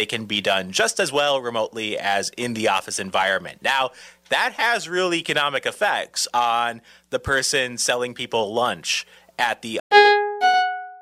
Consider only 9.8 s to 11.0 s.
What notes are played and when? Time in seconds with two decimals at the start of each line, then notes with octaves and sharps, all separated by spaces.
9.92 G#4
10.42 F#5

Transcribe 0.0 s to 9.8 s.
they can be done just as well remotely as in the office environment. Now, that has real economic effects on the person selling people lunch at the